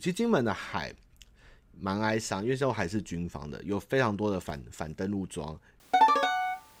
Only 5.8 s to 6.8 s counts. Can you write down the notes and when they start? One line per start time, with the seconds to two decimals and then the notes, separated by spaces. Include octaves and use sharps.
5.93 F#5
6.01 A5
6.08 D5
6.15 C#5
6.23 F#5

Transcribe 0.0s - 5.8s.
其实金门的海蛮哀伤，因为都还是军方的，有非常多的反反登陆装。